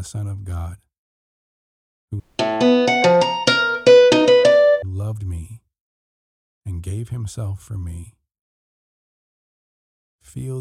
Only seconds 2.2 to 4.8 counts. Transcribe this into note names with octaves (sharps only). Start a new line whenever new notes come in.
A2
B3
F#5
F3
A#5
A#4
B4
D#4
B4
D5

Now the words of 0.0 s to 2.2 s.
Son of God, who